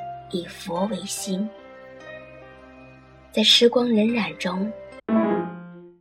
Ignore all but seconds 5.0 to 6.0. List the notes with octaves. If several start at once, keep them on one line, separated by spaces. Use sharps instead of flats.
A3
E4
G#3
F3